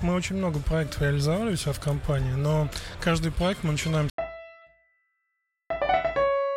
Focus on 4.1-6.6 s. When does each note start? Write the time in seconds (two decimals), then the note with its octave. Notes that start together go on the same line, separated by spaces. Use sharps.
4.18 E5
5.70 E5
5.82 D5
5.89 F#5
5.94 E5
6.05 E5
6.16 C#5